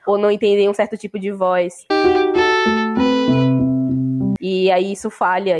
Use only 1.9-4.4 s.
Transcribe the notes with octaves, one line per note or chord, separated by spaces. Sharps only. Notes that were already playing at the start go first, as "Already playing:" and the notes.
Already playing: D#4 G4
F#4
F#4 A4
A3
C4 B4
C3
C3
C3
G3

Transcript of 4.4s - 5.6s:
E aí isso falha.